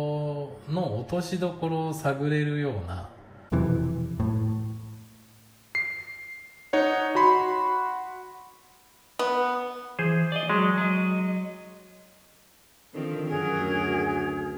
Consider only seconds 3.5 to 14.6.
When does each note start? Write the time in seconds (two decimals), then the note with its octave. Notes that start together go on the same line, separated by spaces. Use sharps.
3.52 E1 F2 C3 E3
4.20 A2
5.75 C7
6.73 D#4 C#5 F#5
7.15 F#4 F#5 B5 C6
9.19 B3
9.99 E3 G#4 C5
10.32 D5 D#5
10.50 F#3 G#3
10.78 F#3 D#5
12.94 D3 D#3 F3 C4
13.27 F#2 F#3 G#4 A#4
13.59 D2